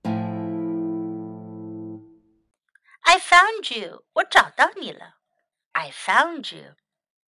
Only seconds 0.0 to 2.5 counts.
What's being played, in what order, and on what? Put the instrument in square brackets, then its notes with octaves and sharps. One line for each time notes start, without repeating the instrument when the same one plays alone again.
[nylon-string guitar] A2 F3 E4 G#5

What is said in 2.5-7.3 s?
I found you. 我找到你了。I found you.